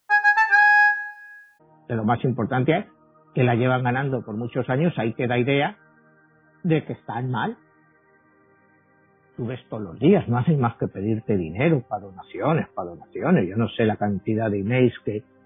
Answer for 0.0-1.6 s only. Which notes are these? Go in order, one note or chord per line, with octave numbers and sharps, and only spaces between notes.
G#5
G#5
A5
G#5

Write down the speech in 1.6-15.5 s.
de lo más importante, que la llevan ganando por muchos años, ahí te da idea de que están mal tú ves todos los días, no hacen más que pedirte dinero para donaciones, para donaciones. Yo no sé la cantidad de emails que,